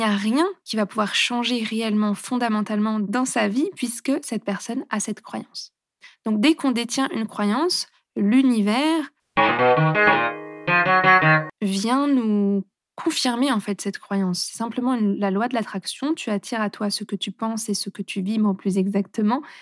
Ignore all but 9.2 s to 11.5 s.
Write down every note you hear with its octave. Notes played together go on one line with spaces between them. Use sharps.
G#2
A#2
B2
D#3
G#3
G#2
A#2
F3
F#3
F#3
D#3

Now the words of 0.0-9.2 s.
a rien qui va pouvoir changer réellement, fondamentalement dans sa vie, puisque cette personne a cette croyance. Donc dès qu'on détient une croyance, l'univers